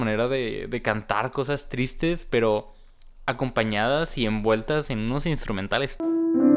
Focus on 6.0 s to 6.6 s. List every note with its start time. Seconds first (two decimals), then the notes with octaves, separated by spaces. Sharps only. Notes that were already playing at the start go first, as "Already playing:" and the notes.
Already playing: E4
6.34 C4
6.40 D4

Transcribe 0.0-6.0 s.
manera de, de cantar cosas tristes, pero acompañadas y envueltas en unos instrumentales